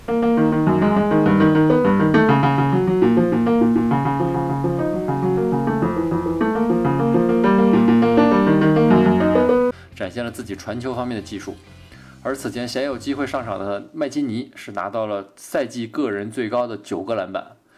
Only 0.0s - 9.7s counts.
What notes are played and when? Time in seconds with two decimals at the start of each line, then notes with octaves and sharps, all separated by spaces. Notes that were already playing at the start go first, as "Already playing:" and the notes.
0.08 A#3
0.22 A#3
0.37 D#3
0.52 D#3
0.67 F#2
0.82 G#3
0.96 G#3
1.11 D#3
1.26 G2
1.40 D#3
1.55 D#3
1.70 B3
1.84 G2
1.99 D#3
2.14 A3
2.29 C#3
2.43 C#3
2.58 C#3
2.72 F#3
2.87 F#3
3.02 A#2
3.17 F3
3.32 A#2
3.46 A#3
3.61 A#2
3.76 A#2
3.91 C#3
4.05 C#3
4.20 F3
4.34 C#3
4.49 C#3
4.64 F3
4.79 D#4
4.93 F#3
5.08 C#3
5.22 F#3
5.37 A#3
5.52 C#3
5.67 A3
5.82 F2
5.96 E3
6.11 F2
6.26 E3
6.41 A3
6.55 A#3
6.70 F3
6.85 C#3
6.99 A#3
7.14 F3
7.29 A#3
7.44 G3
7.58 A#3
7.73 A#2
7.88 A#2
8.02 A#3
8.17 D4
8.31 G3
8.46 D#3
8.61 D#3
8.76 A#3
8.90 F#2
9.06 F#2
9.20 D#4
9.35 B3
9.49 B3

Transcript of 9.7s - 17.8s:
展现了自己传球方面的技术。而此前鲜有机会上场的麦金尼，是拿到了赛季个人最高的九个篮板。